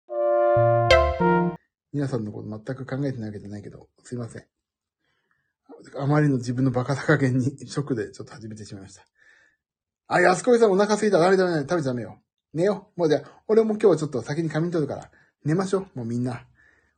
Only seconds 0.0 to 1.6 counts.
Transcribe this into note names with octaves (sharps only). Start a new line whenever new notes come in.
F4 D5
A#2
D2 C5 E5
D#3 F3 F4 A#4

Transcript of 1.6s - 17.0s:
皆さんのこと全く考えてないわけじゃないけど、すいません。あまりの自分のバカさ加減にショックでちょっと始めてしまいました。あ、安子さんお腹空いた。ダメダメダメ。食べちゃダメよ。寝よう。もうじゃあ、俺も今日はちょっと先に仮眠取るから、寝ましょう。もうみんな。